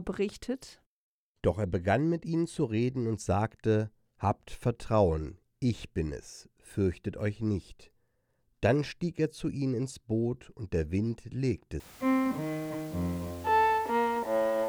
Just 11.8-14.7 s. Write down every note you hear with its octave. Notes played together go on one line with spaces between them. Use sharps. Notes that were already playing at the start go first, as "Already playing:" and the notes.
C4
D#3
F2
A4
A#3
A2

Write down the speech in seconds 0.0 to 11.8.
berichtet. Doch er begann mit ihnen zu reden und sagte, Habt Vertrauen, ich bin es, fürchtet euch nicht. Dann stieg er zu ihnen ins Boot, und der Wind legte